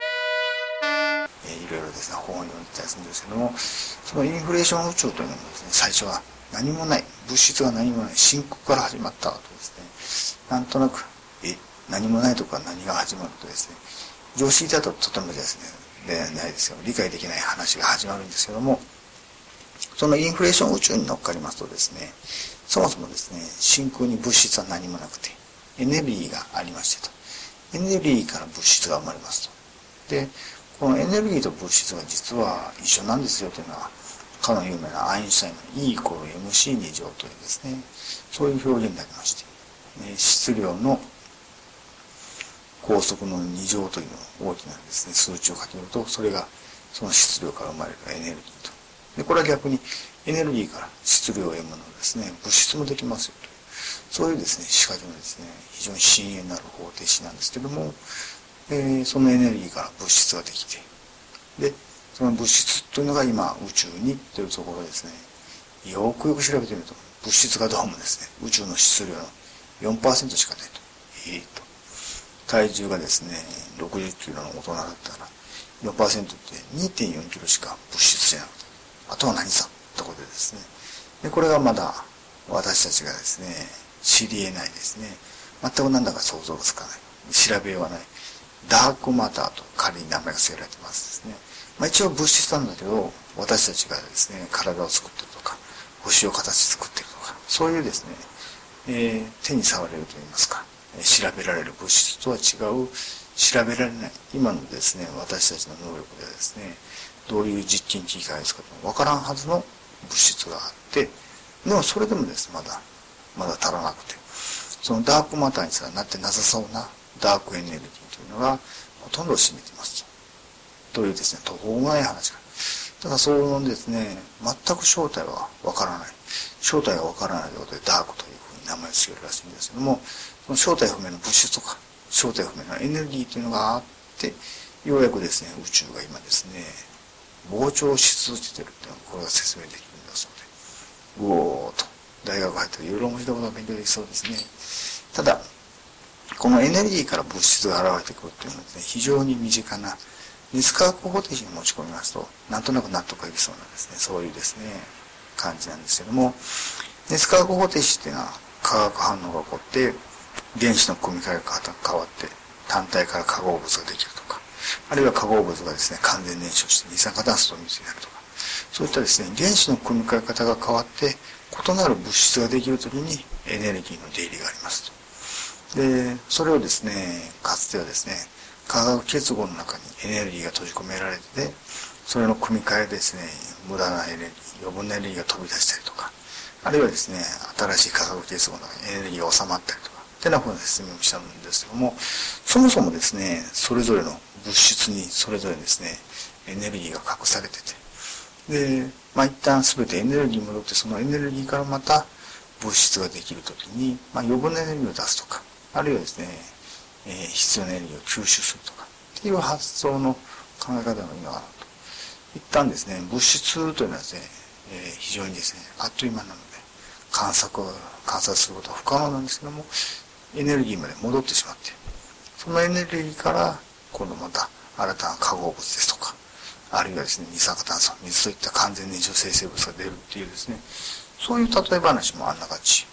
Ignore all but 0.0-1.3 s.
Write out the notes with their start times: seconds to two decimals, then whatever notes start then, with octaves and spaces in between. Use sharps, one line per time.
0.01 B4 D#5
0.82 D4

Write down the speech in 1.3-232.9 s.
えー、いろいろですね、本を読んでたりするんですけども、そのインフレーション宇宙というのもですね、最初は何もない、物質が何もない、深刻から始まったとですね、なんとなく、え、何もないとか何が始まるとですね、常識だととてもですね、でないですよ。理解できない話が始まるんですけどもそのインフレーション宇宙に乗っかりますとですねそもそもですね真空に物質は何もなくてエネルギーがありましてと。エネルギーから物質が生まれますと。でこのエネルギーと物質が実は一緒なんですよというのは かの有名なアインシュタインの E イコール MC2 乗というですね。そういう表現になりまして質量の 高速の2乗というの大きなですね、数値をかけると、それが その質量から生まれるエネルギーと。で、これは逆にエネルギーから質量を得るものですね、物質もできますよという、そういうですね、仕掛けのですね、非常に深淵なる方程式なんですけども、えー、そのエネルギーから物質ができて、で、その物質というのが今宇宙にというところですね、よくよく調べてみると、物質がどうもですね、宇宙の質量の4%しかないと。ええー、と。体重がですね、60キロの大人だったら、4%って2.4キロしか物質じゃなくて、あとは何さ？ってことでですね。で、これがまだ私たちがですね、知り得ないですね。全く何だか想像がつかない。調べようがない。ダークマターと仮に名前が付けられてますですね。まあ一応物質なんだけど、私たちがですね、体を作ってるとか、星を形作ってるとか、そういうですね、えー、手に触れると言いますか、調べられる物質とは違う調べられない。今のですね私たちの能力ではですねどういう実験機械を使っても分からんはずの物質があってでもそれでもですねまだまだ足らなくて。そのダークマターにすらなってなさそうなダークエネルギーというのがほとんどを占めてますと。いうですね途方もない話が。ただそのですね全く正体は分からない。正体が分からないということでダークというふう名前を付けるらしいんですけどもその正体不明の物質とか正体不明のエネルギーというのがあってようやくですね宇宙が今ですね膨張し続けてるっていうのはこれが説明できるんだそうでうおーと大学入ったらいろいろ面白いことが勉強できそうですね。ただこのエネルギーから物質が現れてくるっていうのはですね非常に身近な熱化学方程式に持ち込みますとなんとなく納得がいきそうなんですね。そういうですね感じなんですけども熱化学方程式っていうのは化学反応が起こって原子の組み換え方が変わって単体から化合物ができるとかあるいは化合物がですね完全燃焼して二酸化炭素と水になるとかそういったですね原子の組み換え方が変わって異なる物質ができるときにエネルギーの出入りがありますと。でそれをですねかつてはですね化学結合の中にエネルギーが閉じ込められててそれの組み換えですね無駄なエネルギー余分なエネルギーが飛び出したりとかあるいはですね新しい化学結合のエネルギーが収まったりとかってなふうな説明をしたんですけども、そもそもですね、それぞれの物質にそれぞれですね、エネルギーが隠されてて、で、まあ一旦全てエネルギーに戻って、そのエネルギーからまた物質ができるときに、まあ余分なエネルギーを出すとか、あるいはですね、えー、必要なエネルギーを吸収するとか、っていう発想の考え方の意味があると。一旦ですね、物質というのはですね、えー、非常にですね、あっという間なので、観察、観察することは不可能なんですけども、エネルギーまで戻ってしまって、そのエネルギーから今度また新たな化合物ですとか、あるいはですね、二酸化炭素、水といった完全燃焼生成物が出るっていうですね、そういう例え話もあんな感じ。